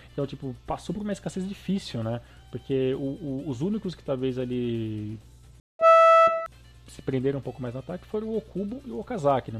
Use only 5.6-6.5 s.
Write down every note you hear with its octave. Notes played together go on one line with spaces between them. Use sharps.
E5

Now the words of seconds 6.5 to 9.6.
se prenderam um pouco mais no ataque foram o Okubo e o Okazaki, né?